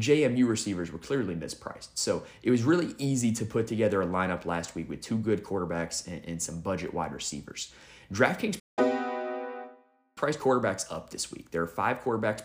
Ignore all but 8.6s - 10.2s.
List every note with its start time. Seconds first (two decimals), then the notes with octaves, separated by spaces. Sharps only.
8.78 B3 C4 F#4 G4 B4 D#5